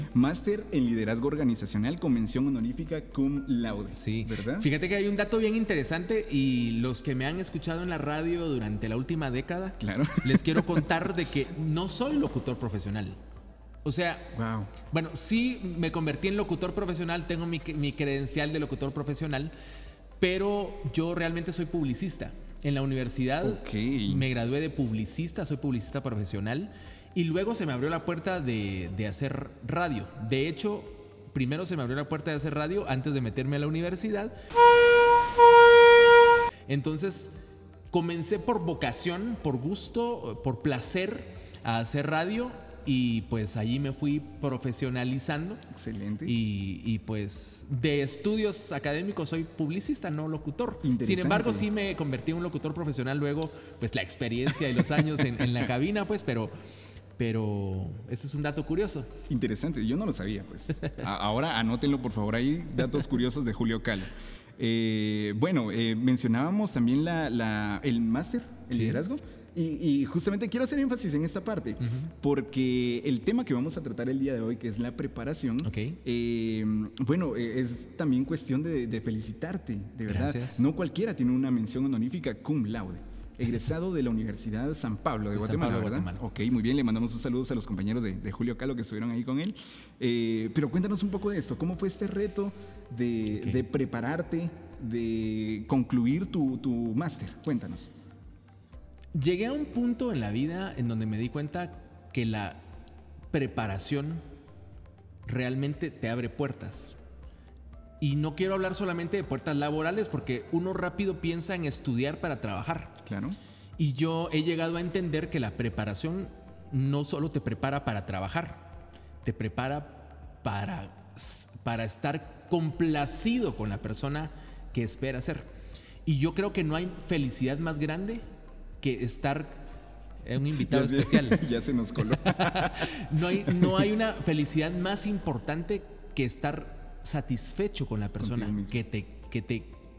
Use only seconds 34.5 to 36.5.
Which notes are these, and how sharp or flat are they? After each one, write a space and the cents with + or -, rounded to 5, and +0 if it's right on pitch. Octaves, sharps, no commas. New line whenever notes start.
A#4 +40
A#4 +25